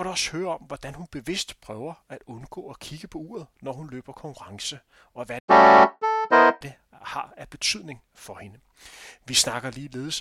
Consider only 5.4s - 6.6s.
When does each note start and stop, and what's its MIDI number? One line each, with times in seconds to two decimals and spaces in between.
5.50 5.83 55
5.50 5.83 57
5.50 5.83 61
5.50 5.83 66
5.50 5.83 67
5.50 5.83 69
6.02 6.24 69
6.31 6.49 59
6.31 6.49 64
6.31 6.49 70
6.31 6.49 72
6.31 6.49 75